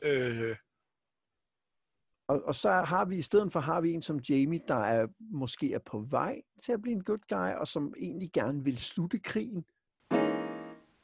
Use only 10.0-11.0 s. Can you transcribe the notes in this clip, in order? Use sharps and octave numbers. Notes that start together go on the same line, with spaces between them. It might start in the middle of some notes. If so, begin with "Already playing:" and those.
E3 G#3 A#3 C#4 D#4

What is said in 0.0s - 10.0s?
Øh, og, og så har vi i stedet for har vi en som Jamie, der er måske er på vej til at blive en good guy, og som egentlig gerne vil slutte krigen.